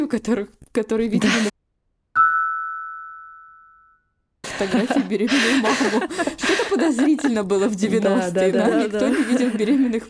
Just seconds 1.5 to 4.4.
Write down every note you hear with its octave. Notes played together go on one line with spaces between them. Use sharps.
E6 F#6